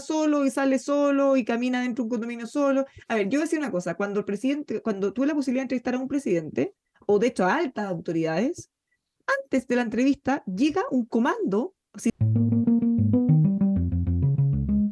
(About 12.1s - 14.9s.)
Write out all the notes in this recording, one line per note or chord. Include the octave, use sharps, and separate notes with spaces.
A2
A#3
A#3
A#3
A#3
G#2
B3
D#3
G3
G3
F2
F2
F2
C#3
C#3
C#2
G#3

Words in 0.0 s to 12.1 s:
solo y sale solo y camina dentro de un condominio solo. A ver, yo voy a decir una cosa. Cuando el presidente, cuando tuve la posibilidad de entrevistar a un presidente, o de hecho a altas autoridades, antes de la entrevista llega un comando, así